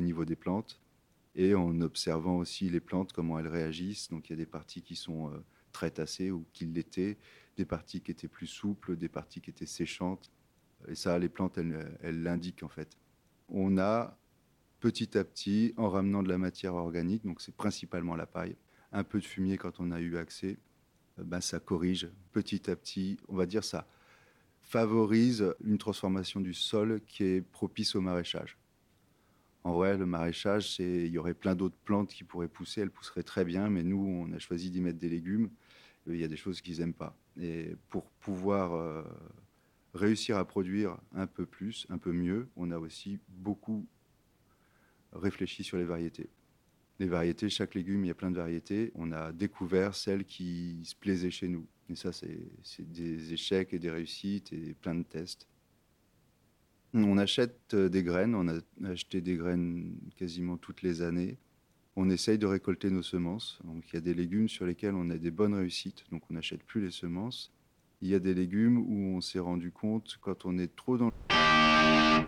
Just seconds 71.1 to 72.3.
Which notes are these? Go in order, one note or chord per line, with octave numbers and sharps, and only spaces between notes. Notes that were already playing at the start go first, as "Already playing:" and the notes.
D#2 G4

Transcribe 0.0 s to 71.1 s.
niveau des plantes et en observant aussi les plantes, comment elles réagissent. Donc il y a des parties qui sont très tassées ou qui l'étaient, des parties qui étaient plus souples, des parties qui étaient séchantes. Et ça, les plantes, elles l'indiquent en fait. On a petit à petit en ramenant de la matière organique, donc c'est principalement la paille, un peu de fumier quand on a eu accès, ben ça corrige petit à petit, on va dire ça favorise une transformation du sol qui est propice au maraîchage. En vrai, le maraîchage, c'est il y aurait plein d'autres plantes qui pourraient pousser, elles pousseraient très bien, mais nous, on a choisi d'y mettre des légumes. Il y a des choses qu'ils n'aiment pas. Et pour pouvoir euh, réussir à produire un peu plus, un peu mieux, on a aussi beaucoup réfléchi sur les variétés. Les variétés, chaque légume, il y a plein de variétés. On a découvert celles qui se plaisaient chez nous. Et ça, c'est des échecs et des réussites et plein de tests. On achète euh, des graines, on a acheté des graines quasiment toutes les années. On essaye de récolter nos semences. Donc il y a des légumes sur lesquels on a des bonnes réussites, donc on n'achète plus les semences. Il y a des légumes où on s'est rendu compte, quand on est trop dans